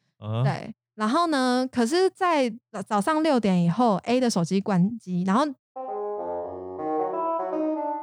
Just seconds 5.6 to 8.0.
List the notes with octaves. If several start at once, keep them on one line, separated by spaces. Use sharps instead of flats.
C4
G#3
F2
F#2
D#3
F#3
E4
F#3
D#4
D4